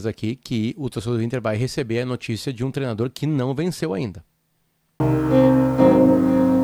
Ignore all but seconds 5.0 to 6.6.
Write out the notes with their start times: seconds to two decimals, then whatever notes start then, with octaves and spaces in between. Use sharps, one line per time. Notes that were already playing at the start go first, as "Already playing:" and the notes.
Already playing: C2 C3 D#3
5.31 C4
5.78 G#1 G#2 D#3 F#3 C4
6.26 C4